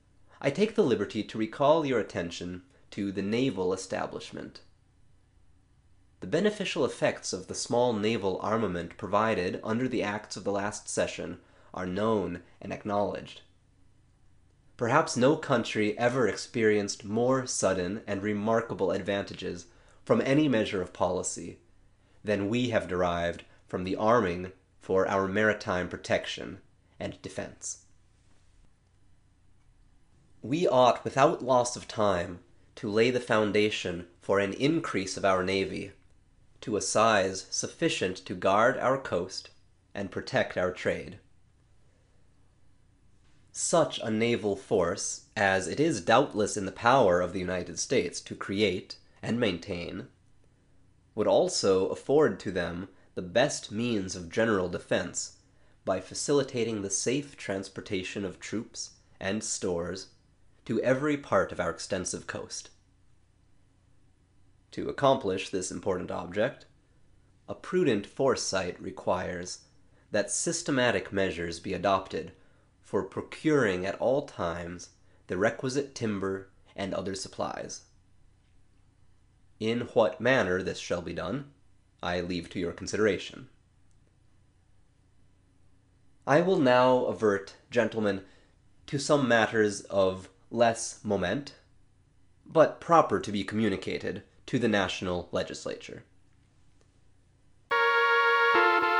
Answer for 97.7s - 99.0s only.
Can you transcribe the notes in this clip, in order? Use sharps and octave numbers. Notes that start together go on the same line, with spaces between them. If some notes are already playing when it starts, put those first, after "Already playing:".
A#4 C#5
F4 A4
F4 A4